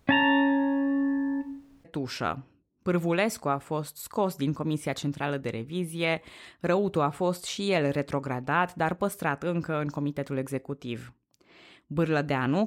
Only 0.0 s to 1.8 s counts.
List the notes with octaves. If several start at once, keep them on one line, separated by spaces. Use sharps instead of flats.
C#4 A5 A#5